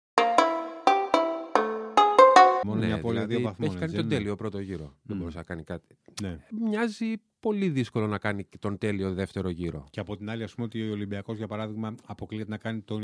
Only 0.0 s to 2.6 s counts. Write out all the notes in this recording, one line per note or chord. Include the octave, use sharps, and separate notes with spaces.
A#3
E4
G4
E4
A3
G#4
C5
F#4